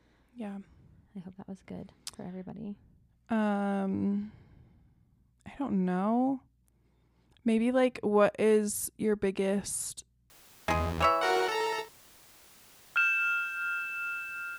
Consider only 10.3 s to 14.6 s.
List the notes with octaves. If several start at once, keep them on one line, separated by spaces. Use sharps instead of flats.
E2 G#3 G#4
E3 C#5 E5
F#4 A#4 F#5
A4 A#5
F6 G6 E7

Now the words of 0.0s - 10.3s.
yeah. I hope that was good for everybody. Um I don't know. Maybe like what is your biggest